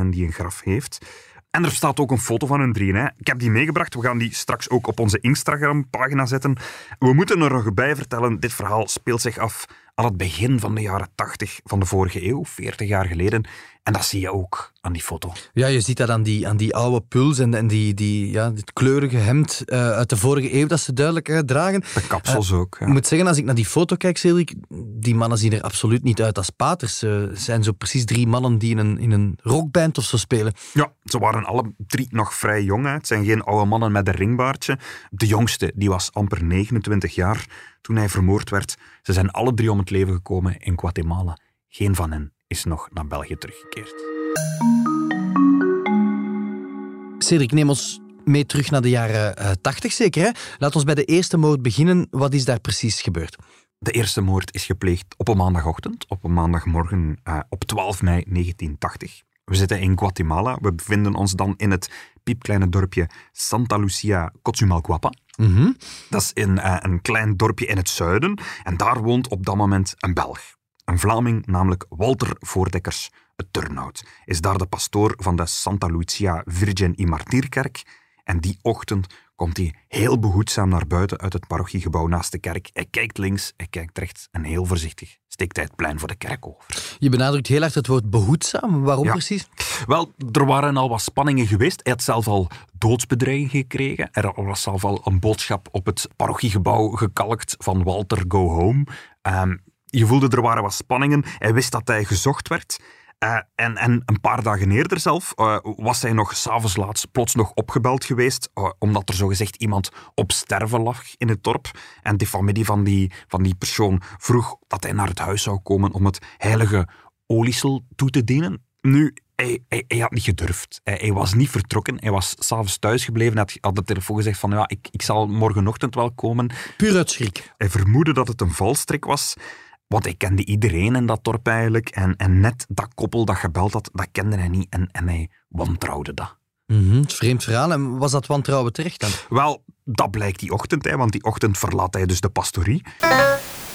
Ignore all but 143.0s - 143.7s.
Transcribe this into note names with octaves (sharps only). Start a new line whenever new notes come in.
E4
C4
C#4